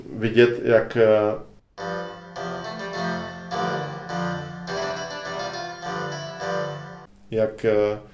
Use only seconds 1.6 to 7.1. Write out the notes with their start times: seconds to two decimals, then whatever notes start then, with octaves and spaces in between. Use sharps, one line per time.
1.78 G2 F3
2.36 E2 C3 F3
2.65 A3
2.80 G3
2.93 F2 C3 F3 A3
3.51 A1 G2 D3 F3 A#3
4.09 F2 D3 F3
4.67 E2 C3 E3 G3 C4
4.77 E4
4.82 D4
4.97 E4
5.11 D4
5.25 E2 C3 G3
5.39 F4
5.54 F4
5.83 G2 D3 F3
6.12 E4
6.40 G2 D3 F3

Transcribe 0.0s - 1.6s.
vidět, jak, eh,